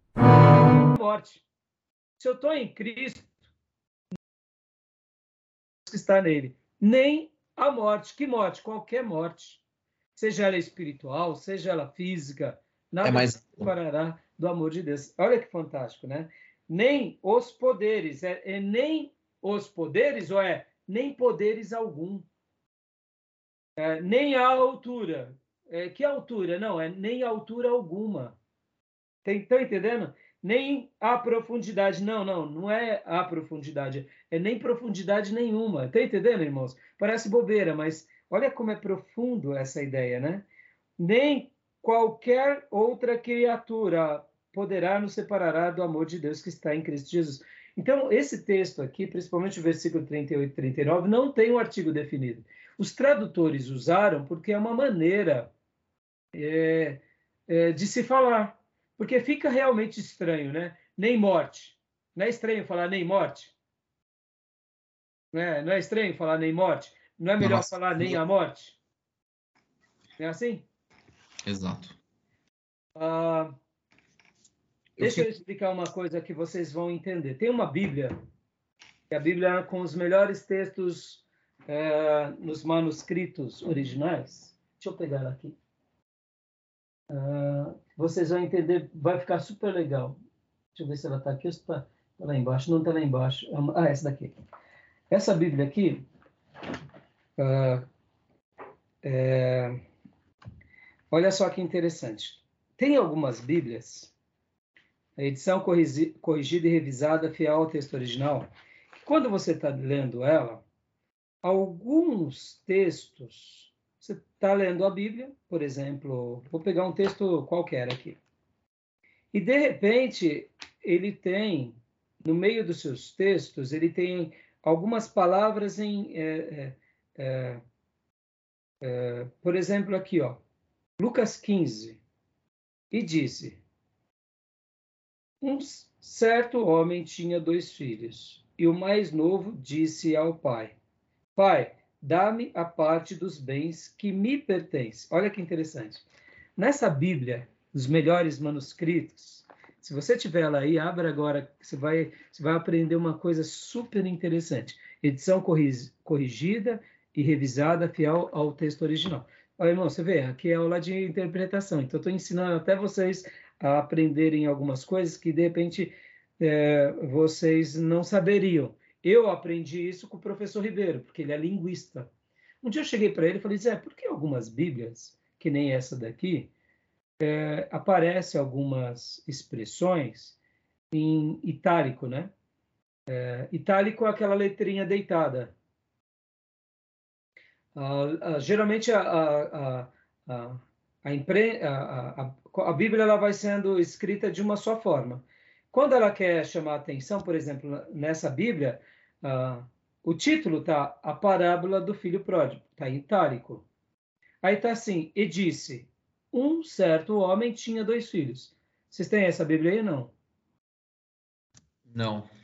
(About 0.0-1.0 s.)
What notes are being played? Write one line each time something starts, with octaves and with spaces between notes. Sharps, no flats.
A#2 D3 D#3 B3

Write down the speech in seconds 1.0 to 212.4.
morte. Se eu estou em Cristo, que está nele, nem a morte. Que morte? Qualquer morte. Seja ela espiritual, seja ela física, nada É mais- se separará do amor de Deus. Olha que fantástico, né? Nem os poderes, é, é nem os poderes, ou é nem poderes algum. É, nem a altura. É, que altura? Não, é nem altura alguma. Estão entendendo? Nem a profundidade. Não, não, não é a profundidade. É nem profundidade nenhuma. Está entendendo, irmãos? Parece bobeira, mas olha como é profundo essa ideia, né? Nem qualquer outra criatura poderá nos separar do amor de Deus que está em Cristo Jesus. Então, esse texto aqui, principalmente o versículo 38 e 39, não tem um artigo definido. Os tradutores usaram porque é uma maneira é, é, de se falar. Porque fica realmente estranho, né? Nem morte. Não é estranho falar nem morte? Não é, não é estranho falar nem morte? Não é melhor Nossa. falar nem a morte? Não é assim? Exato. Ah, deixa eu explicar uma coisa que vocês vão entender. Tem uma Bíblia, que é a Bíblia com os melhores textos eh, nos manuscritos originais. Deixa eu pegar ela aqui. Ah, vocês vão entender, vai ficar super legal. Deixa eu ver se ela está aqui ou se está lá embaixo. Não está lá embaixo. É uma- Ah, essa daqui. Essa Bíblia aqui, ah, é, olha só que interessante. Tem algumas Bíblias edição corrigi- corrigida e revisada fiel ao texto original, quando você está lendo ela, alguns textos, você está lendo a Bíblia, por exemplo, vou pegar um texto qualquer aqui, e de repente ele tem, no meio dos seus textos, ele tem algumas palavras em, é, é, é, é, por exemplo, aqui, ó, Lucas 15, e disse, um certo homem tinha dois filhos, e o mais novo disse ao pai: Pai, dá-me a parte dos bens que me pertence. Olha que interessante. Nessa Bíblia, os melhores manuscritos, Se você tiver ela aí, abra agora, você vai, você vai aprender uma coisa super interessante. Edição corrigida e revisada, fiel ao texto original. Olha, irmão, você vê, aqui é aula de interpretação, então estou ensinando até vocês a aprenderem algumas coisas que, de repente, é, vocês não saberiam. Eu aprendi isso com o professor Ribeiro, porque ele é linguista. Um dia eu cheguei para ele e falei, Zé, por que algumas Bíblias, que nem essa daqui, é, aparece algumas expressões em itálico, né? É, itálico é aquela letrinha deitada. Uh, uh, geralmente a, a, a, a, impre, a, a, Bíblia ela vai sendo escrita de uma só forma. Quando ela quer chamar atenção, por exemplo, nessa Bíblia, uh, o título está A Parábola do Filho Pródigo, está em itálico. Aí está assim, e disse, um certo homem tinha dois filhos. Vocês têm essa Bíblia aí não? Não.